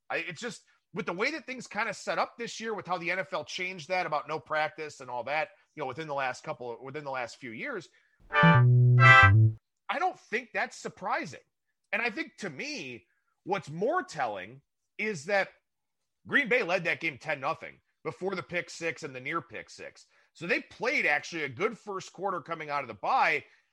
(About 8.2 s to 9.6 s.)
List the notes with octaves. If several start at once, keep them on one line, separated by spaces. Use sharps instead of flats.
G3 D4 A4 D5
E3
B2
C4 E4 G4 C5 E5
G2
A2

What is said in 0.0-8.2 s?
I, it's just with the way that things kind of set up this year, with how the NFL changed that about no practice and all that, you know, within the last couple, within the last few years,